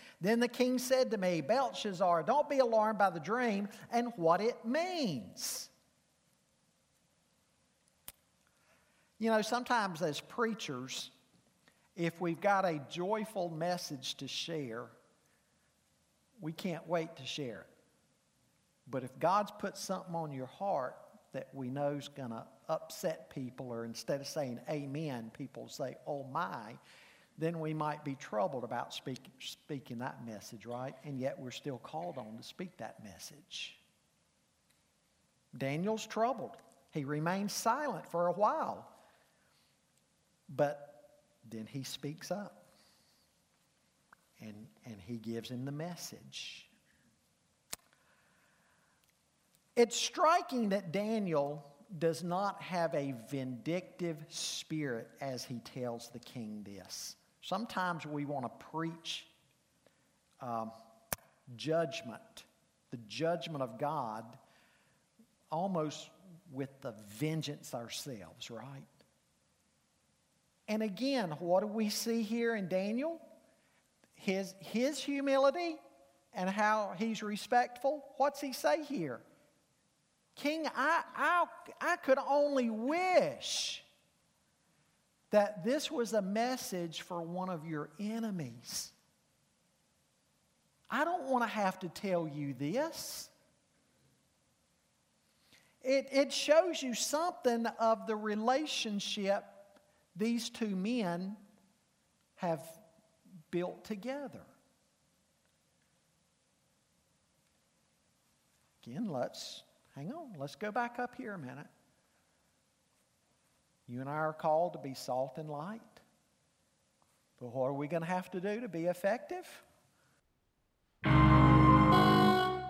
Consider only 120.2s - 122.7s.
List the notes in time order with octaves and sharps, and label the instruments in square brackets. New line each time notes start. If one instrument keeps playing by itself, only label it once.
[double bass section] C2 [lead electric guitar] G#2 D#3 [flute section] C6
[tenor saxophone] F#4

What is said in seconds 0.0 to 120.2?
Then the king said to me, Belteshazzar, don't be alarmed by the dream and what it means. You know, sometimes as preachers, if we've got a joyful message to share, we can't wait to share it. But if God's put something on your heart that we know is going to upset people, or instead of saying amen, people say, oh my, then we might be troubled about speak, speaking that message, right? And yet we're still called on to speak that message. Daniel's troubled. He remains silent for a while. But then he speaks up and, and he gives him the message. It's striking that Daniel does not have a vindictive spirit as he tells the king this. Sometimes we want to preach um, judgment, the judgment of God, almost with the vengeance ourselves, right? And again, what do we see here in Daniel? His, his humility and how he's respectful. What's he say here? King, I, I, I could only wish that this was a message for one of your enemies. I don't want to have to tell you this. it, it shows you something of the relationship these two men have built together. Again, let's hang on. Let's go back up here a minute. You and I are called to be salt and light. But what are we going to have to do to be effective?